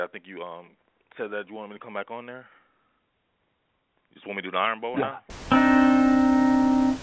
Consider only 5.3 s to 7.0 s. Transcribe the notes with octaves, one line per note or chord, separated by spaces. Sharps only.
C4 D4 D#4